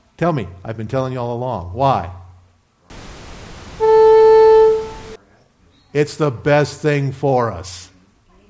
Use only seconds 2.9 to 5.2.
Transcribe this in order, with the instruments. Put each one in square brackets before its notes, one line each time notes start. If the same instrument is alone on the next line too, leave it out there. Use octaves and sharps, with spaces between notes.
[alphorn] A4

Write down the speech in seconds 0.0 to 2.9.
Tell me. I've been telling you all along. Why?